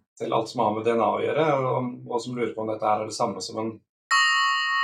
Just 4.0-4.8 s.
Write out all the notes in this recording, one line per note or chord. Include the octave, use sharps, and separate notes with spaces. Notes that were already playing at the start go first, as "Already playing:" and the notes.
C#6 D#6 E6 A#6